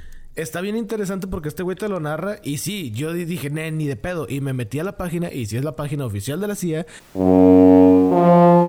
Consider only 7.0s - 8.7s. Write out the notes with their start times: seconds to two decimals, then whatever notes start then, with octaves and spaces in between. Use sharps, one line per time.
7.16 F#2
8.11 F3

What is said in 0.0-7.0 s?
está bien interesante porque este güey te lo narra. Y sí, yo di- dije, "Nee, ni de pedo. Y me metí a la página. Y si es la página oficial de la CIA.